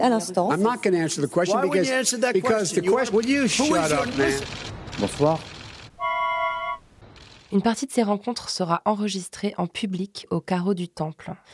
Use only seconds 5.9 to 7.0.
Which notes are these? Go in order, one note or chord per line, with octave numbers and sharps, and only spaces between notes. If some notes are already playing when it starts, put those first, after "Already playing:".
E5 F5 B5 C#6